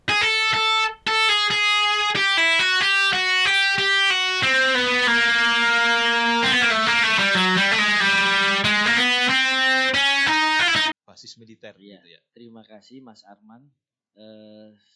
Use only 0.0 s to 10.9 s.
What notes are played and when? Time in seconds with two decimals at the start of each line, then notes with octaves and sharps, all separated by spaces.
0.10 G#4
0.21 A4
0.54 A4
1.08 A4
1.29 G#4
1.51 G#4
2.16 G4
2.38 E4
2.59 F#4
2.81 G4
3.13 F#4
3.45 G4
3.78 G4
4.10 F#4
4.43 C4
4.75 B3
5.08 A#3
6.43 C4
6.52 B3
6.61 A#3
6.70 A3
6.86 A#3
7.03 A3
7.19 G3
7.35 F#3
7.57 G3
7.71 A3
7.78 G#3
8.00 G3
8.65 G#3
8.86 A#3
8.97 B3
9.30 C4
9.94 C#4
10.27 D#4
10.59 F4
10.68 E4
10.75 D#4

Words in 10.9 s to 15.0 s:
basis militer ya. gitu ya. Terima kasih Mas Arman. Uh,